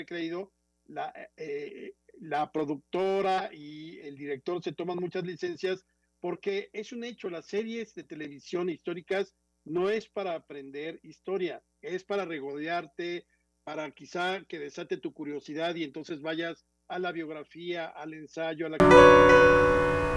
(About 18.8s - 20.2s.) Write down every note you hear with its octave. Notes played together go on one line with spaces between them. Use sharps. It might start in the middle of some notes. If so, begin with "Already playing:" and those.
Already playing: F#2 D3 F#3 D5
B4
C#5
B4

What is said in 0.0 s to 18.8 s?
he creído, la, eh, la productora y el director se toman muchas licencias porque es un hecho, las series de televisión históricas no es para aprender historia, es para regodearte, para quizá que desate tu curiosidad y entonces vayas a la biografía, al ensayo, a la